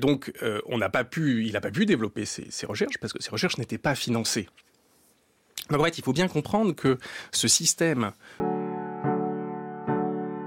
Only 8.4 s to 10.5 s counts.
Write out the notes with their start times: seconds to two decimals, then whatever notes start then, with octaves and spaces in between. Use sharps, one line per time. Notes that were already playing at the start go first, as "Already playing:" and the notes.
Already playing: D3 F#3 A3 G#5
9.04 D3 F#3 A3
9.87 D3 F#3 A3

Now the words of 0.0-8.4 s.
donc, euh, on n'a il n'a pas pu développer ses, recherches parce que ses recherches n'étaient pas financées. Donc en fait, il faut bien comprendre que ce système